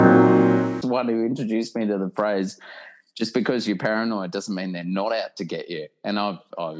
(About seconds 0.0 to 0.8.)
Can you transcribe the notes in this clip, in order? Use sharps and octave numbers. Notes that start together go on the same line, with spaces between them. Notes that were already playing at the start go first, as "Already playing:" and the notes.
Already playing: A#2 F#3 C4 D#4